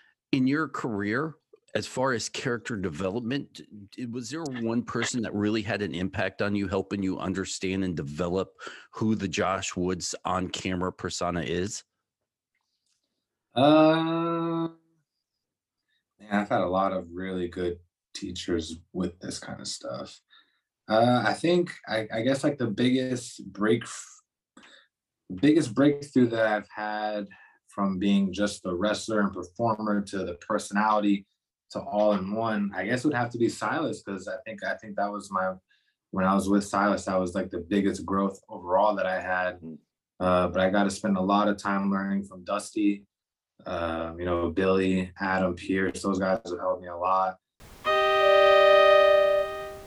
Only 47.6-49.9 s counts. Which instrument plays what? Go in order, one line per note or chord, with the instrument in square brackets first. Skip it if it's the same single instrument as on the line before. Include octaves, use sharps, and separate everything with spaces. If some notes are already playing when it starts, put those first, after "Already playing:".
[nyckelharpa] G4 D#5
[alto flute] D5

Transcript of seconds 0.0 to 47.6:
in your career, as far as character development, was there one person that really had an impact on you, helping you understand and develop who the Josh Woods on camera persona is? Uh, yeah, I've had a lot of really good teachers with this kind of stuff. Uh, I think I, I guess like the biggest break, biggest breakthrough that I've had from being just the wrestler and performer to the personality to all in one, I guess would have to be Silas because I think I think that was my when I was with Silas, that was like the biggest growth overall that I had. Uh, but I got to spend a lot of time learning from Dusty, uh, you know, Billy, Adam, Pearce, those guys have helped me a lot.